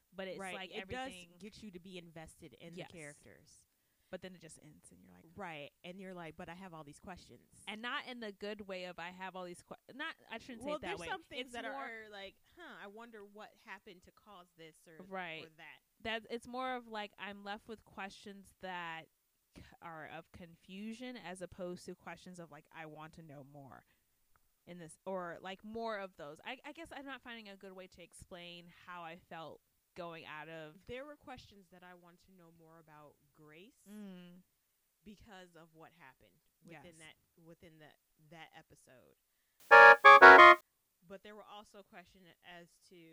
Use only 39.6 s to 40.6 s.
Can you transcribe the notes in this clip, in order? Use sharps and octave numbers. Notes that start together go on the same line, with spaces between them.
A#4 C#5 D5 G#5
G#4 C#5 C#6 D6
C#4 F#4 A#4 B4 C#5 E5
F4 D#5 C6 C#6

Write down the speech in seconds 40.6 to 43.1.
But there were also questions as to